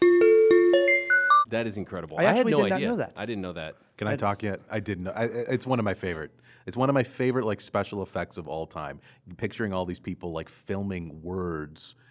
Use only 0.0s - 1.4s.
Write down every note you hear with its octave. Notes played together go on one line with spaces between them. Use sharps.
F4
A4
F4
C#5
C7
F#6
D6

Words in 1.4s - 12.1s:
That is incredible. I had actually no did not idea. know that. I didn't know that. Can I talk yet? I didn't. know. I, I- it's one of my favorite. It's one of my favorite like special effects of all time. Picturing all these people like filming words